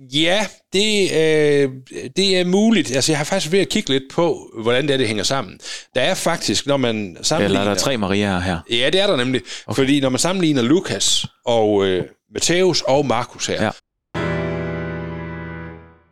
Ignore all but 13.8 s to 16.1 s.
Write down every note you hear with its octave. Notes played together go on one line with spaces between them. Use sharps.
E2 A#2 E3 G3 G#3 E4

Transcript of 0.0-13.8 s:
ja, det, øh, det er muligt. Altså, jeg har faktisk ved at kigge lidt på, hvordan det, er, det hænger sammen. Der er faktisk, når man sammenligner... Eller er der tre Mariaer her? Ja, det er der nemlig. Okay. Fordi når man sammenligner Lukas og øh, Matthæus og Markus her, ja.